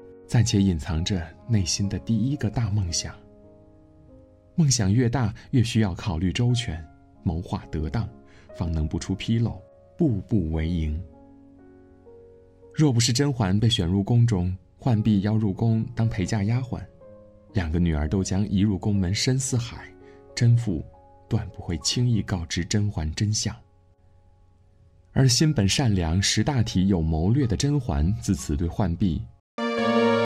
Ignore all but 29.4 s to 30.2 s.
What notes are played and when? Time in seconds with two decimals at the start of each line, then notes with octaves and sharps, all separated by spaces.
29.58 A#3 D5
29.77 A2 C#5
29.95 A#3 A#4